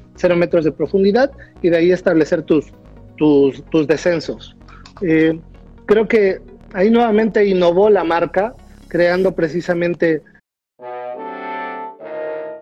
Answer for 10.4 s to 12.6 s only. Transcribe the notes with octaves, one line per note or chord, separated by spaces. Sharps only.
B2
F#3 A3 C4 D4 G4 A4
D2 A2 D#3 A#4 C#5 D#5